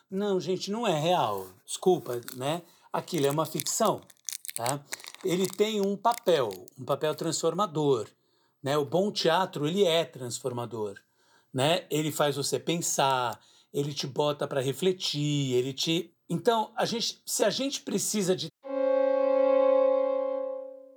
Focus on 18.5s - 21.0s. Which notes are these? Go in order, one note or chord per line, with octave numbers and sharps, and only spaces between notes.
C#4 C5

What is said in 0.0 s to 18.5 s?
Não, gente, não é real. Desculpa, né? Aquilo é uma ficção, tá? Ele tem um papel, um papel transformador, né? O bom teatro, ele é transformador, né? Ele faz você pensar, ele te bota para refletir, ele te então, a gente, se a gente precisa de